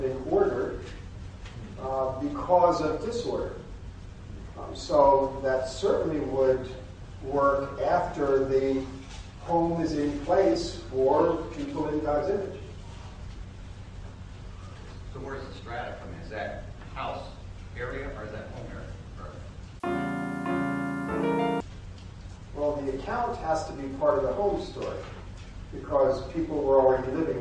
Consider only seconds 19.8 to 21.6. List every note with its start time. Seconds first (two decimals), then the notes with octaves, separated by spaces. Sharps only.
19.83 E2 C#3 G3 F4
20.46 E2 C#3 G3 F4
21.08 C#2 C#3 E3 G3 A4
21.23 A#4
21.39 F5